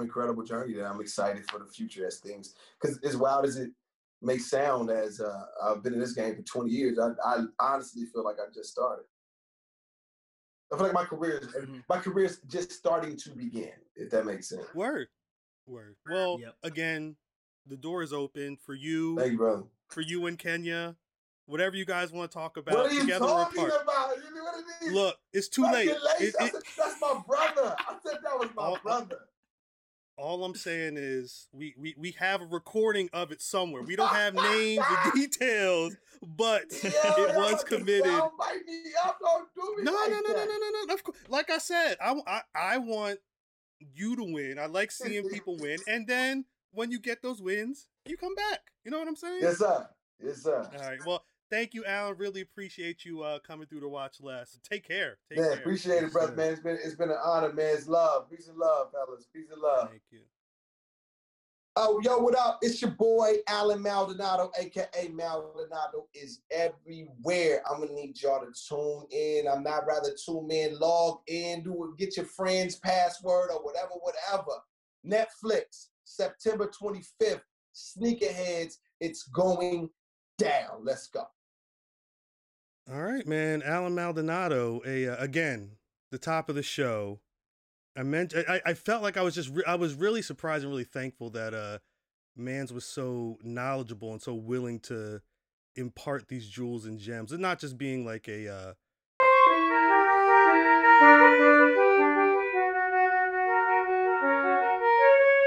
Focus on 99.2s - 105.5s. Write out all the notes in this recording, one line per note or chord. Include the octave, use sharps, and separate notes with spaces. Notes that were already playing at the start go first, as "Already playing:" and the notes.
Already playing: C5
C#6
E4
A#4
G4
G4
A#4
E4
A#4
A#4
D4
B4
D4
B4
G4
D4
G4
B4
F#4
F#4
F#4
F#4
F#4
A#4
F#4
F#4
A#4
C#4
F#4
A#4
A#4
C#5
C#5